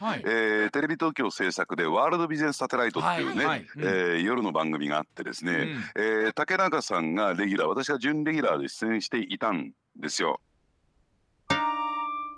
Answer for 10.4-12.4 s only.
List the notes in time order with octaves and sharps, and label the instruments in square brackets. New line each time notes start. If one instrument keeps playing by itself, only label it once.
[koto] D4 D#4 F5 [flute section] A#5 [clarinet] D6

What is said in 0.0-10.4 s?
はい、えー、テレビ東京制作でワールドビジネスサテライトっていうね、えー、夜の番組があってですね、うん、えー、竹中さんがレギュラー、私が準レギュラーで出演していたんですよ。